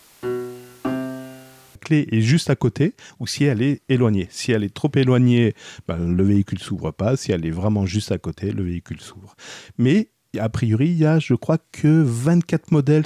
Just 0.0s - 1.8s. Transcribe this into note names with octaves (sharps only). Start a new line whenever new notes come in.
B2
C3